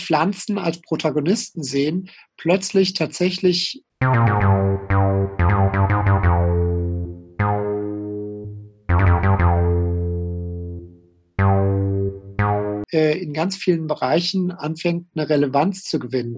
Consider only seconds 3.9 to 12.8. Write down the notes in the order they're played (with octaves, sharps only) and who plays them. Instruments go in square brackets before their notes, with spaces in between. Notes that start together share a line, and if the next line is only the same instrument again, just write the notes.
[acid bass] C3
A#2
G#2
G2
G2
F2
G#2
G2
G2
G#2
G2
F2
G#2
F2
G2
F2
G2
F2
G2
G#2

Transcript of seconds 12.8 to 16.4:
äh, in ganz vielen Bereichen anfängt, eine Relevanz zu gewinnen.